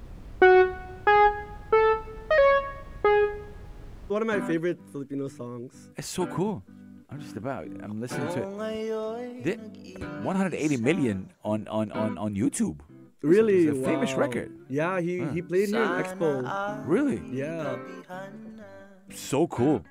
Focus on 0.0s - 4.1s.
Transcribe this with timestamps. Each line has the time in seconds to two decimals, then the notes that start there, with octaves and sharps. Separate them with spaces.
0.42 F#4
1.07 G#4
1.72 A4
2.31 D#5
2.38 C#5
3.04 G#4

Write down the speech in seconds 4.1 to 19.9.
one of my favorite Filipino songs. It's so cool. I'm just about I'm listening to it. 180 million on on on on YouTube. Really, It's a famous record. Yeah, he he played here in Expo. Really? Yeah. So cool.